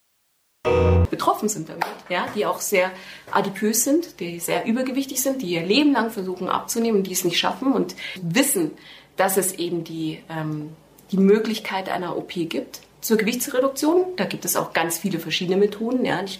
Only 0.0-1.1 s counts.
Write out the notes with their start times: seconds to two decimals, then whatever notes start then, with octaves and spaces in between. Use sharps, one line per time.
0.65 F2 B2 D#3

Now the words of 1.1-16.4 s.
betroffen sind damit, ja, die auch sehr adipös sind, die sehr übergewichtig sind, die ihr Leben lang versuchen abzunehmen, die es nicht schaffen und wissen, dass es eben die, ähm, die Möglichkeit einer OP gibt zur Gewichtsreduktion. Da gibt es auch ganz viele verschiedene Methoden, ja, nicht